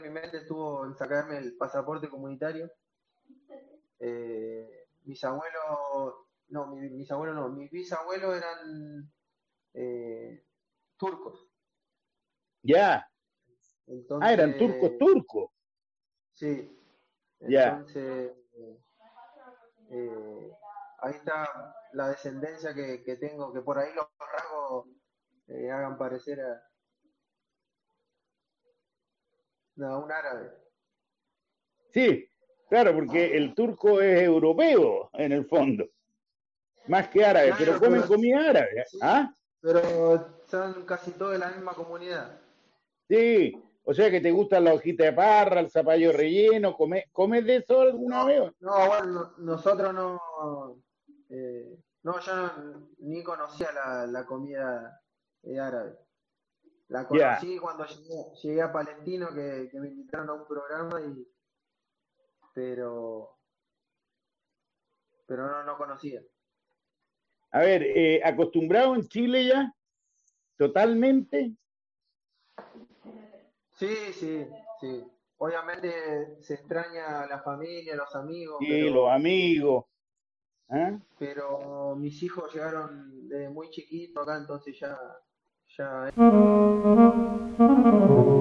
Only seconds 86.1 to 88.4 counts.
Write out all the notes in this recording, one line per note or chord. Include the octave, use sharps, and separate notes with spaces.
A#3
G#3
G#3
A#3
A#3
C#4
B3
A#3
G#3
G3
C#3
B2
C#3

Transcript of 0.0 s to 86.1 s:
mi mente estuvo en sacarme el pasaporte comunitario, eh, mis abuelos, no, mis, abuelos no, mis bisabuelos eran eh, turcos. Ya. ah, eran turcos turcos. Sí. Entonces, eh, ahí está la descendencia que, tengo, que por ahí los rasgos eh, hagan parecer a, a un árabe. Sí, Claro, porque el turco es europeo en el fondo, más que árabe, pero comen comida árabe. ¿ah? Pero son casi todos de la misma comunidad. Sí, o sea que te gustan la hojita de parra, el zapallo relleno, ¿comes, ¿comes de eso alguna vez? No, bueno, nosotros no, eh, no, yo ni conocía la, comida eh, árabe. La conocí cuando llegué, a Palestino, que, que me invitaron a un programa y pero pero no, no conocía. A ver, eh, ¿acostumbrado en Chile ya? ¿Totalmente? Sí, sí, sí. Obviamente se extraña a la familia, los amigos. Sí, los amigos. ¿eh? Pero mis hijos llegaron desde muy chiquitos acá, entonces ya, ya